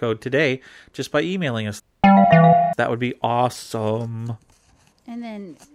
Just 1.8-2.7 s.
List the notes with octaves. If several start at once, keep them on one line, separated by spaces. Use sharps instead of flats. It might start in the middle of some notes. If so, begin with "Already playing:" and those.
G3 G5
F5
E3 E5
F5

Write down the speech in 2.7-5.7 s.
That would be awesome. And then